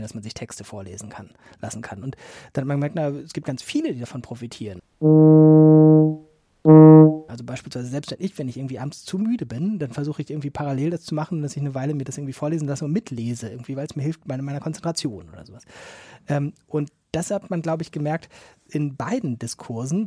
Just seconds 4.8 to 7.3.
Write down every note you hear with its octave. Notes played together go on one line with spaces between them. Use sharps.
D#3
D#3